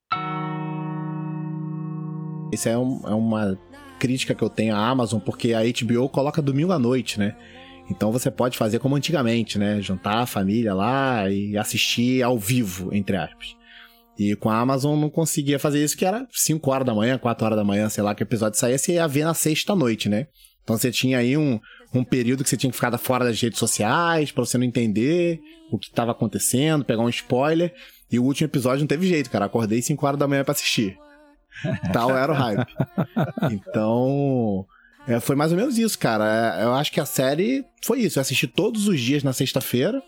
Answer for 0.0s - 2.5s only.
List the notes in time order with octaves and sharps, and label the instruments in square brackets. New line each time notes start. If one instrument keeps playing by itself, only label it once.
[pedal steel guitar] D#3 F#3 F#4 F#5 E6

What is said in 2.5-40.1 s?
Isso é, um- é uma crítica que eu tenho à Amazon, porque a HBO coloca domingo à noite, né? Então você pode fazer como antigamente, né? Juntar a família lá e assistir ao vivo, entre aspas. E com a Amazon não conseguia fazer isso, que era 5 horas da manhã, 4 horas da manhã, sei lá, que o episódio saía, você ia ver na sexta noite, né? Então você tinha aí um, um período que você tinha que ficar fora das redes sociais pra você não entender o que tava acontecendo, pegar um spoiler. E o último episódio não teve jeito, cara. Acordei 5 horas da manhã pra assistir. Tal era o hype. Então. é, foi mais ou menos isso, cara. É, Eu acho que a série foi isso. Eu assisti todos os dias na sexta-feira.